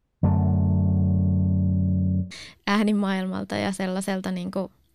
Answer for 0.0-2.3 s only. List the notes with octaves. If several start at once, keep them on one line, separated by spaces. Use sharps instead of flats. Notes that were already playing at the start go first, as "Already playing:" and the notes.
F#2 D3 A3